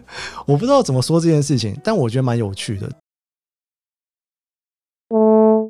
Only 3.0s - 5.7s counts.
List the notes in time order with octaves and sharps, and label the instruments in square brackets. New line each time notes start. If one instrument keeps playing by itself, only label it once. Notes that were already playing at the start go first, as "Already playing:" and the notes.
[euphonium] A3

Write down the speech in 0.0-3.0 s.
我不知道怎么说这件事情，但我觉得蛮有趣的。